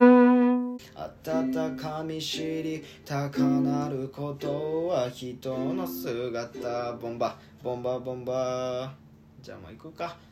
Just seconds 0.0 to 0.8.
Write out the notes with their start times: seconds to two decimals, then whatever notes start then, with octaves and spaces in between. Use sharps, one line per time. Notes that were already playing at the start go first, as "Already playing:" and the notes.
Already playing: B3